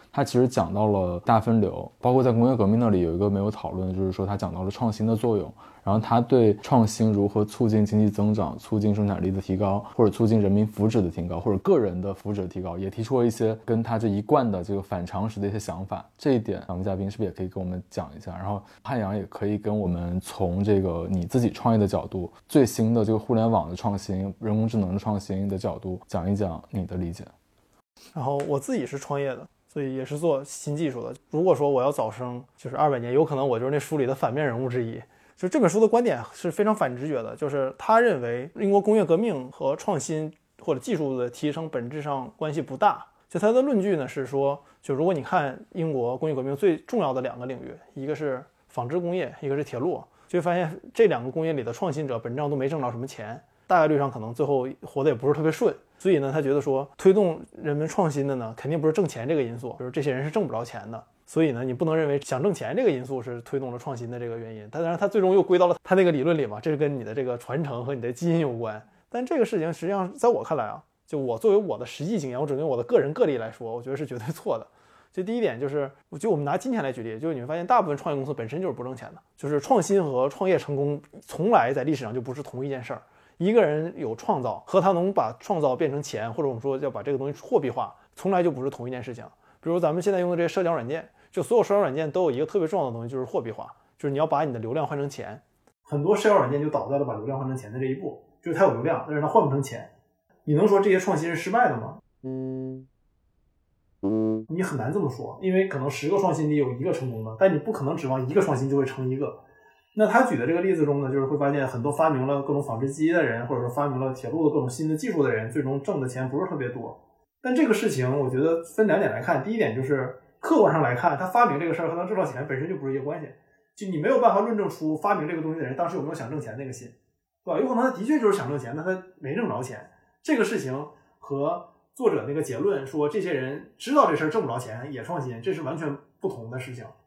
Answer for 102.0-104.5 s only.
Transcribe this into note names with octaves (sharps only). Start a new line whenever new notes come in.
C3
G2
A2